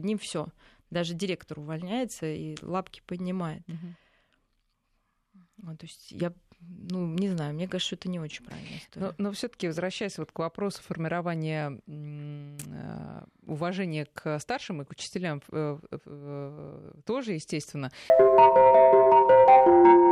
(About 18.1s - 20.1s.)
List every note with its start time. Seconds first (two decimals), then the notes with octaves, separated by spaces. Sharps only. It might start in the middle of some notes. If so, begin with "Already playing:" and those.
Already playing: C5 E5
18.19 G4
18.38 A#5
18.56 C5
18.74 E5
18.93 G4
19.12 A#5
19.29 C5
19.48 G5
19.66 F4
19.85 A#5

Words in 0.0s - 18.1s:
ним все. Даже директор увольняется и лапки поднимает. Угу. Вот, то есть я ну, не знаю, мне кажется, что это не очень правильная история. Но, но все-таки возвращаясь вот к вопросу формирования э, уважения к старшим и к учителям э, э, тоже, естественно.